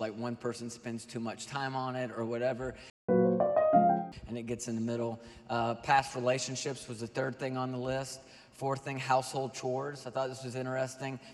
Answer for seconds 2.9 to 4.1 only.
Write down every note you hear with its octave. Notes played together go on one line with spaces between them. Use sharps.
A#2 F#3 A#3 B4
C5
D5
D#5
C#3 F3 G#3 F5
G5